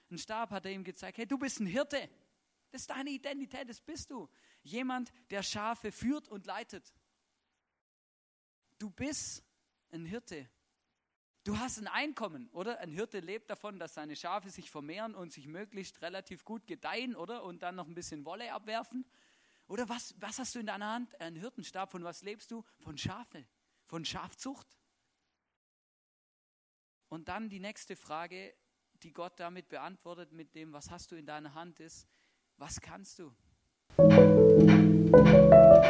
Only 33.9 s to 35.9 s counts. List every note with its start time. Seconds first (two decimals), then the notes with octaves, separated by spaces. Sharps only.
33.98 E3 C#5
34.03 G#2
34.18 B4
34.37 A4
34.56 G#2 E3
35.14 C#2 C#3 E3 B4
35.33 C#5
35.52 E5
35.71 D5